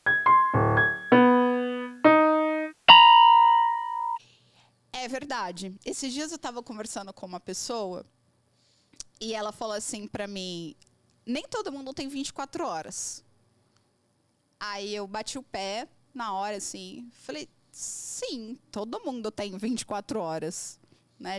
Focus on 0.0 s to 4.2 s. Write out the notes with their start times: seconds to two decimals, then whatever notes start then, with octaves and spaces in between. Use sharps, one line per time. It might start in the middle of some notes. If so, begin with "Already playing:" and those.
0.06 G#6
0.26 C6
0.54 D1
0.77 G#6
1.12 B3
2.04 D#4
2.90 A#5 B5